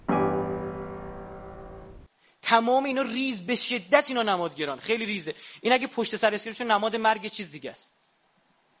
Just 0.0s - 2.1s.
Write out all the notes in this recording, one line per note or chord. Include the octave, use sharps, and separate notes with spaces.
A1 G2 B3 G4 G#5 D6